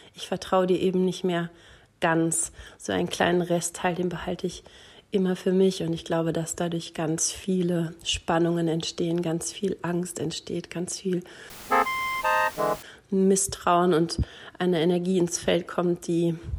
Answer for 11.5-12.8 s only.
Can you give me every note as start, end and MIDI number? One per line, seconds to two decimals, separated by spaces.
11.71 11.82 58
11.71 11.82 60
11.71 11.82 68
11.71 11.82 69
11.86 12.20 84
12.24 12.47 72
12.24 12.47 75
12.24 12.47 81
12.24 12.47 82
12.57 12.73 50
12.57 12.73 52
12.57 12.73 56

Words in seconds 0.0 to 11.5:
Ich vertraue dir eben nicht mehr ganz. So einen kleinen Restteil, den behalte ich immer für mich und ich glaube, dass dadurch ganz viele Spannungen entstehen, ganz viel Angst entsteht, ganz viel